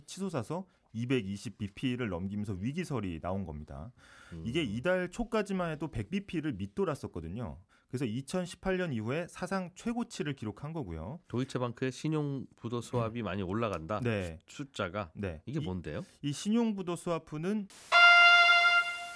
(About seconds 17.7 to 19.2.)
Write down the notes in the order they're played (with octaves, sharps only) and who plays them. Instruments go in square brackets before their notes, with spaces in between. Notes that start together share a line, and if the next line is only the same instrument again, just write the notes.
[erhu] F5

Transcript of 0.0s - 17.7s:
치솟아서 220bp를 넘기면서 위기설이 나온 겁니다. 이게 이달 초까지만 해도 100bp를 밑돌았었거든요. 그래서 2018년 이후에 사상 최고치를 기록한 거고요. 도이체방크의 신용 부도 스와프가 많이 올라간다. 네. 숫자가 네. 이게 이- 뭔데요? 이 신용 부도 스와프는